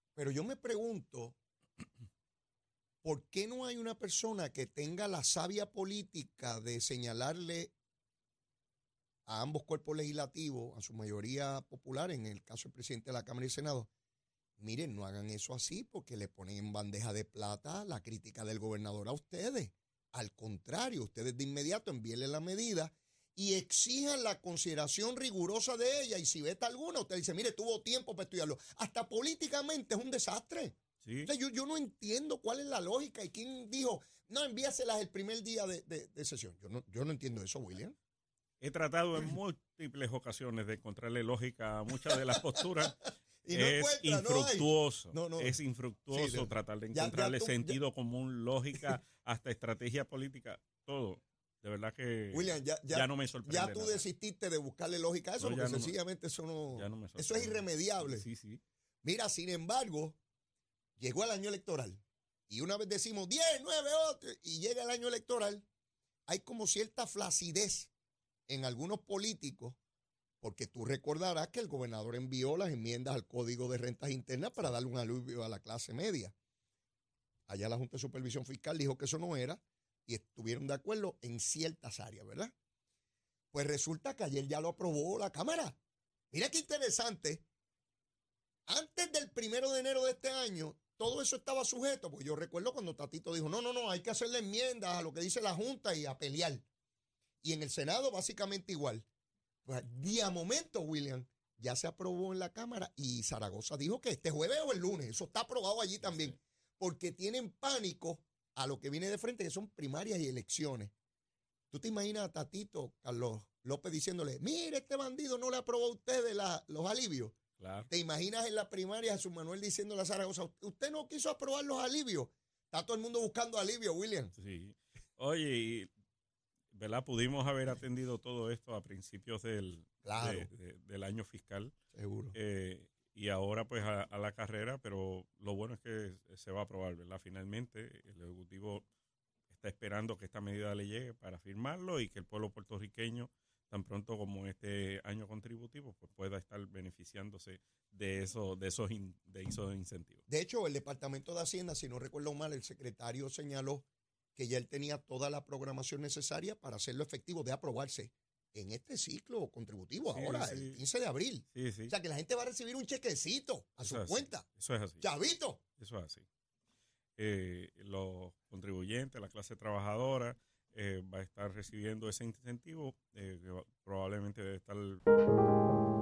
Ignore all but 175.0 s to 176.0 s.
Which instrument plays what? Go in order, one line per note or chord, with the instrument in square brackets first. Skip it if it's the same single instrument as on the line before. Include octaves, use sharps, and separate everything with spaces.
[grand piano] G#3 A#4
A#4
A2 G#4
G4
G#3
A2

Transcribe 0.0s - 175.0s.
Pero yo me pregunto, ¿por qué no hay una persona que tenga la sabia política de señalarle a ambos cuerpos legislativos, a su mayoría popular, en el caso del presidente de la Cámara y Senado, miren, no hagan eso así porque le ponen en bandeja de plata la crítica del gobernador a ustedes. Al contrario, ustedes de inmediato envíenle la medida y exijan la consideración rigurosa de ella. Y si veta alguna, usted dice, mire, tuvo tiempo para estudiarlo. Hasta políticamente es un desastre. ¿Sí? O sea, yo, yo no entiendo cuál es la lógica y quién dijo, no, envíaselas el primer día de, de- de sesión. Yo no, yo no entiendo eso, William. He tratado en múltiples ocasiones de encontrarle lógica a muchas de las posturas. Y no es infructuoso. No, no. Es infructuoso Sí, tratar de ya- ya encontrarle ya- sentido común, lógica, hasta estrategia política, todo. De verdad que William, ya, ya, ya no me sorprende. ya tú nada. desististe de buscarle lógica a eso, No, porque me- sencillamente eso no... Ya no me eso es irremediable. Sí, sí. Mira, sin embargo, llegó el año electoral y una vez decimos 10, 9, 8 y llega el año electoral, hay como cierta flacidez en algunos políticos, porque tú recordarás que el gobernador envió las enmiendas al Código de Rentas Internas para darle un alivio a la clase media. Allá la Junta de Supervisión Fiscal dijo que eso no era y estuvieron de acuerdo en ciertas áreas, ¿verdad? Pues resulta que ayer ya lo aprobó la Cámara. Mira qué interesante. Antes del primero de enero de este año, todo eso estaba sujeto, porque yo recuerdo cuando Tatito dijo, no, no, no, hay que hacerle enmiendas a lo que dice la Junta y a pelear. Y en el Senado básicamente igual. Pues día momento, William, ya se aprobó en la Cámara y Zaragoza dijo que este jueves o el lunes, eso está aprobado allí también, porque tienen pánico a lo que viene de frente, que son primarias y elecciones. ¿Tú te imaginas a Tatito, Carlos López, diciéndole, mire, este bandido no le aprobó a ustedes la- los alivios? Claro. ¿Te imaginas en la primaria a su Manuel diciéndole a Zaragoza, usted no quiso aprobar los alivios? Está todo el mundo buscando alivio, William. Sí. Oye, y, ¿verdad? Pudimos haber atendido todo esto a principios del, Claro. de- de- del año fiscal. Seguro. eh, y ahora pues a, a la carrera, pero lo bueno es que se va a aprobar, ¿verdad? Finalmente el Ejecutivo está esperando que esta medida le llegue para firmarlo y que el pueblo puertorriqueño, tan pronto como este año contributivo, pues pueda estar beneficiándose de, eso, de, esos, in- de esos incentivos. De hecho, el Departamento de Hacienda, si no recuerdo mal, el secretario señaló que ya él tenía toda la programación necesaria para hacerlo efectivo de aprobarse en este ciclo contributivo Sí, ahora, sí. el 15 de abril. Sí. O sea, que la gente va a recibir un chequecito a su así, cuenta. Eso es así. Chavito. Eso es así. Eh, los contribuyentes, la clase trabajadora, eh, va a estar recibiendo ese incentivo eh, que va- probablemente debe estar